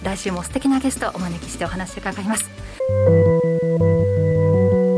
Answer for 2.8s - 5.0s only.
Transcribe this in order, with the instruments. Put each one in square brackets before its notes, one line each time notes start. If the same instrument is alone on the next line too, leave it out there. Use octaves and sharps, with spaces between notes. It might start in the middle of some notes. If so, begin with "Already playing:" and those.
Already playing: [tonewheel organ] C5
G2
E3 B4
E3
E3
E3
G2 B4
G2
D#3
G2
F#3
F#3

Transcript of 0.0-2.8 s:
来週も素敵なゲストをお招きしてお話伺います。